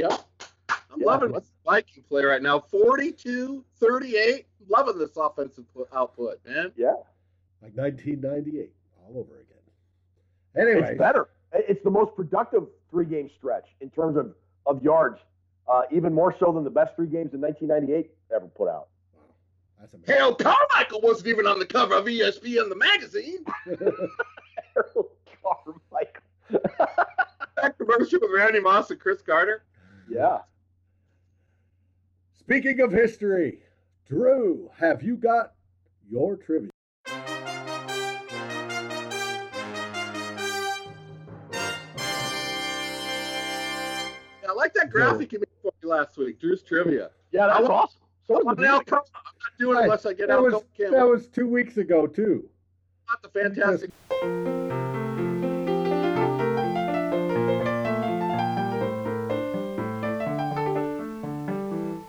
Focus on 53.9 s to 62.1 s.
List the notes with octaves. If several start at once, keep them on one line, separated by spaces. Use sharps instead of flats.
C5
F3 A#4
C4
C3
A3
F3
C4
F3 G4
G4
D4
F4
C3 A4
G4
A3 A#4
G5
F3
F5
D4
E5
F3 C5
A#4
A#2
C5
A#2 C5
D5
A3 E5
F5
F3
A5
A#2 F5
G5
G3 G5
A#4
A2 C5
A2 A#4
D4 C5
G3
A2
A3 D5
E5
D3
G5
D3
A4
G4
D4 A4
A3
D3
G3
E3